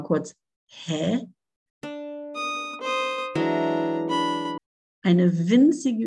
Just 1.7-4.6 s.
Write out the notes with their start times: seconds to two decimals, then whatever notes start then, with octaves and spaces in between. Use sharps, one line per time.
1.83 D4
2.35 D#6
2.81 C5 D#6
3.35 E3 F#3 G#3 D4 A#5
4.08 D4 B5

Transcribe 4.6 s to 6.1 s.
Eine winzige